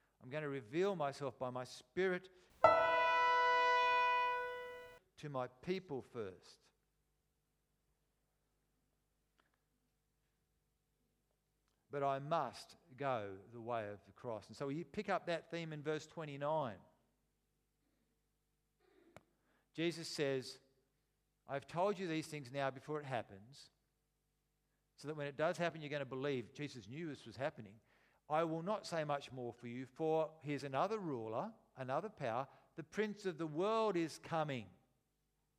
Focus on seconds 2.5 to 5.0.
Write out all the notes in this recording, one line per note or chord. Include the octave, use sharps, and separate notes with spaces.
B4 E5